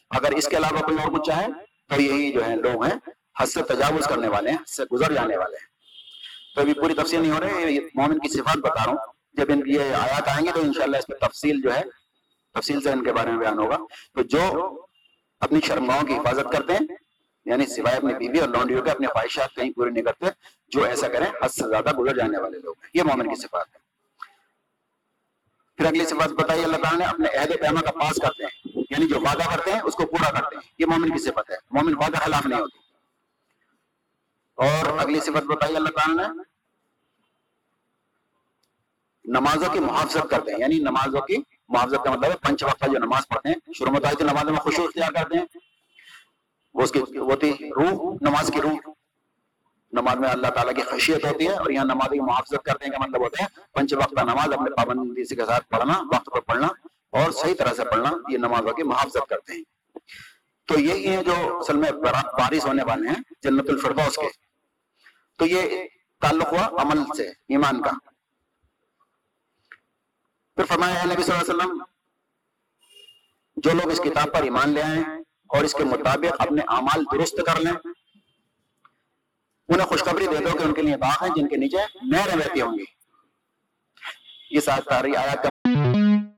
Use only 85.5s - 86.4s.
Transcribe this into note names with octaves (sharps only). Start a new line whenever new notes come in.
B3
D3
B2
G#3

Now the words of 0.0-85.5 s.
اگر اس کے علاوہ کوئی اور کچھ چاہے تو یہی جو ہیں لوگ ہیں حد سے تجاوز کرنے والے ہیں حد سے گزر جانے والے ہیں۔ تو ابھی پوری تفصیل نہیں ہو رہی مومن کی صفات بتا رہا ہوں۔ جب ان یہ آیات آئیں گے تو انشاءاللہ اس پہ تفصیل جو ہے، تفصیل سے ان کے بارے میں بیان ہوگا۔ تو جو اپنی شرماؤں کی حفاظت کرتے ہیں یعنی سوائے اپنی بیوی اور لانڈیوں کے اپنے خواہشات کہیں پوری نہیں کرتے، جو ایسا کریں حد سے زیادہ گزر جانے والے لوگ ہیں۔ یہ مومن کی صفات ہے۔ پھر اگلی صفات بتائی اللہ تعالیٰ نے اپنے عہد پیما کا پاس کرتے ہیں یعنی جو وعدہ کرتے ہیں، اس کو پورا کرتے ہیں۔ یہ مومن کی صفت ہے۔ مومن وعدہ خلاف نہیں ہوتی۔ اور اگلی صفت بتائی اللہ تعالیٰ نے؟ نمازوں کی محافظت کرتے ہیں یعنی نمازوں کی محافظت کا مطلب ہے پنچ وقت جو نماز پڑھتے ہیں، شروع میں تو نماز میں خوشی اختیار کرتے ہیں، وہ اس کی، وہ تھی روح، نماز کی روح۔ نماز میں اللہ تعالیٰ کی خشیت ہوتی ہے اور یہاں نماز کی محافظت کرتے ہیں، کا مطلب ہوتا ہے پنچ وقت نماز اپنے پابندی کے ساتھ پڑھنا، وقت پر پڑھنا اور صحیح طرح سے پڑھنا، یہ نمازوں کی محافظت کرتے ہیں۔ تو یہی ہیں جو اصل میں بارش ہونے والے ہیں، جنت الفردوس کے۔ تو یہ تعلق ہوا عمل سے، ایمان کا۔ پھر فرمایا نبی صلی اللہ علیہ وسلم، جو لوگ اس کتاب پر ایمان لے آئے اور اس کے مطابق اپنے اعمال درست کر لیں، انہیں خوشخبری دے دو کہ ان کے لیے باغ ہیں، جن کے نیچے نہریں بہتی ہوں گی۔ یہ ساتھ آیات کا